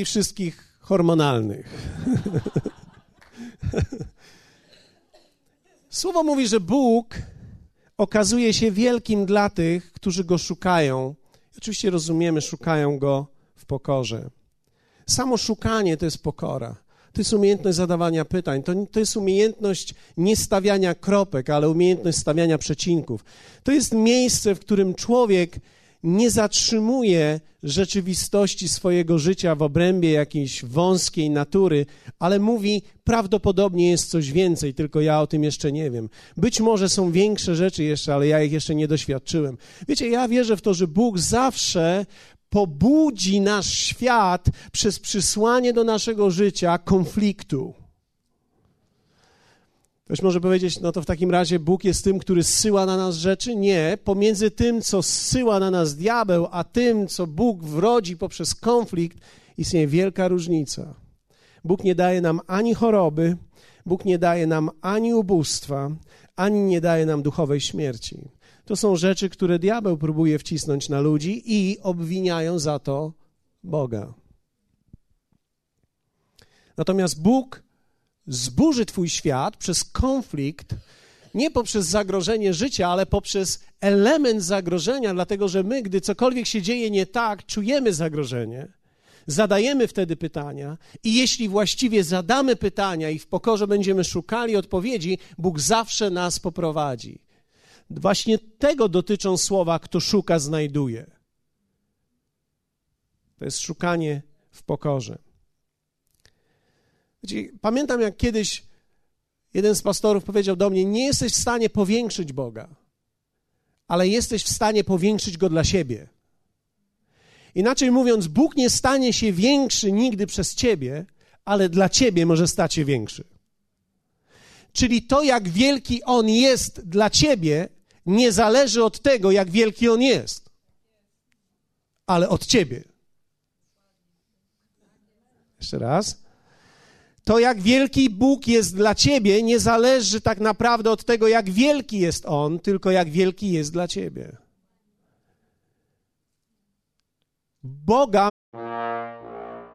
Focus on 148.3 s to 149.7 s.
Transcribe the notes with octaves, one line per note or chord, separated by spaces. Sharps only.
A#2
A#1